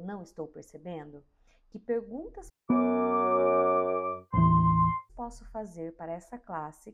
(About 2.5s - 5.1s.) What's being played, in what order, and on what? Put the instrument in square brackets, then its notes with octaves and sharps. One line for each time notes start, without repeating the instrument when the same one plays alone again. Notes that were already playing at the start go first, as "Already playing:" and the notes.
[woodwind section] F#2 D6 [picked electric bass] B3
[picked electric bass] A1 D#2 E3 [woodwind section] C6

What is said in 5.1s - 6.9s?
posso fazer para essa classe